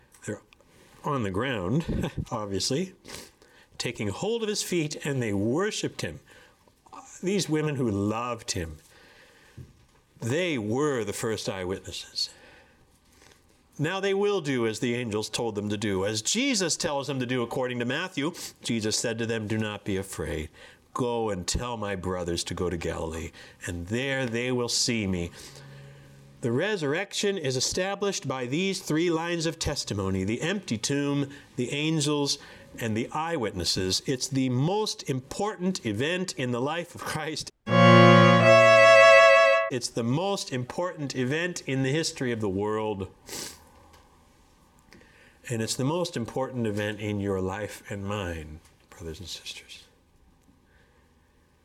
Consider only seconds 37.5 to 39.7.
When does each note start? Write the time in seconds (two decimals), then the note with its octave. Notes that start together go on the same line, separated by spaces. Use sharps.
37.70 A#2 F3 C#5
38.43 C#5 E5